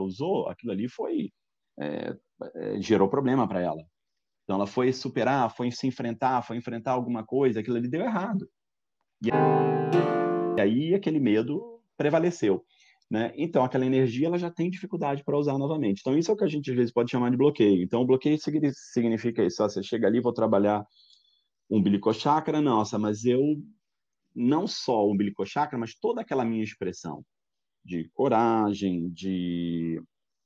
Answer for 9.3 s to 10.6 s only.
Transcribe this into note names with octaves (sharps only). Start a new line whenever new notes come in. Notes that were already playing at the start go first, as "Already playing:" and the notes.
Already playing: C3 D#3 G#3 B3 A4 B4
F3 A3 D4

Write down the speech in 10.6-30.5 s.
aí aquele medo prevaleceu. Né? Então, aquela energia ela já tem dificuldade para usar novamente. Então, isso é o que a gente às vezes pode chamar de bloqueio. Então, bloqueio significa isso: você chega ali, vou trabalhar umbilical chakra, nossa, mas eu não só o umbilical chakra, mas toda aquela minha expressão de coragem, de